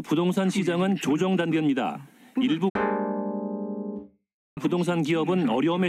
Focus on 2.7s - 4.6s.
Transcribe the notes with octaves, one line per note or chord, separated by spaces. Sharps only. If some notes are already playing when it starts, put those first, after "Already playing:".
G3 G#3 A#3 D4 G#4 C5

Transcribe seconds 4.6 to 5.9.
부동산 기업은 어려움에